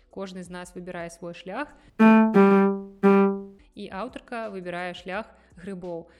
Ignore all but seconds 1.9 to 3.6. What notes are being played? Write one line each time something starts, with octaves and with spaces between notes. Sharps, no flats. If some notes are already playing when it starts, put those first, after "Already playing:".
A3
G3
G3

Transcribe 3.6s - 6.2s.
і аўтарка выбірае шлях грыбоў.